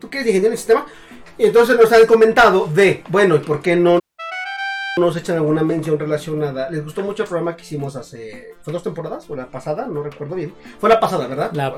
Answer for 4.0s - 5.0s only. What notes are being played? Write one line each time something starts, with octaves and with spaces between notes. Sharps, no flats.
E5
F#5
G5
G5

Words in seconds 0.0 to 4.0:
tú que eres ingeniero en sistema. Y entonces nos han comentado de, bueno, ¿y por qué no